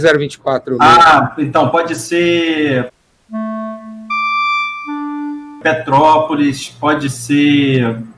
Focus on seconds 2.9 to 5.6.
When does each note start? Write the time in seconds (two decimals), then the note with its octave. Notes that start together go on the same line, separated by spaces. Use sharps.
3.31 A3
4.10 D6
4.87 D4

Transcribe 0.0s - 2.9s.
024? Ah, então pode ser